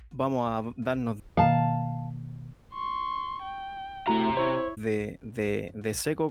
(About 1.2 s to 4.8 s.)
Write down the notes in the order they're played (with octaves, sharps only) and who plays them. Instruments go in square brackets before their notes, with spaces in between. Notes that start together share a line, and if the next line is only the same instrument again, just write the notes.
[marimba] B2 D#3 A#3 [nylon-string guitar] F5 A5
[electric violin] C6 C#6
G5
[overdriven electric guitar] C3 A#5 [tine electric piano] A3 E4 F#4
[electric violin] E4 C#5 [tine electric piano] C5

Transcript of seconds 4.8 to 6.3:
de, seco